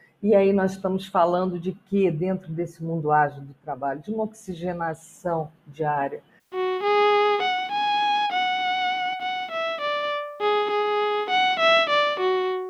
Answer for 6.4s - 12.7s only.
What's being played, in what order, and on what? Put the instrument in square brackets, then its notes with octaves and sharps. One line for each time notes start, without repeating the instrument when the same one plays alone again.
[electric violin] F#4
G#4
F#5
G#5
F#5
F#5
E5
D5
G#4
G#4
F#5
E5
D5
F#4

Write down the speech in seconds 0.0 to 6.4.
E aí nós estamos falando de quê dentro desse mundo ágil do trabalho? De uma oxigenação diária,